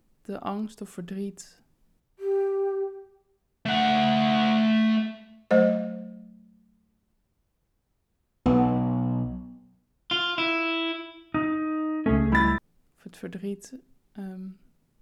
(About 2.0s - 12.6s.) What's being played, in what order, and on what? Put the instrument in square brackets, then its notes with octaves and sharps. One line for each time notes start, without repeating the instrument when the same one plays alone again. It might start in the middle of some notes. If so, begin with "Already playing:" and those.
[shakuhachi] G4
[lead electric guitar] A3 F#5
[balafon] F#3 A3 C5 D#5
[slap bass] B1 [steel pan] B3
[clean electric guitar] F4
E4
[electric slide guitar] D#4
[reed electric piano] C#2 A3 [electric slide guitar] C#4 G#4
[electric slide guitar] G3 E4 [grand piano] B5 A6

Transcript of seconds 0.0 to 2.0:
de angst of verdriet,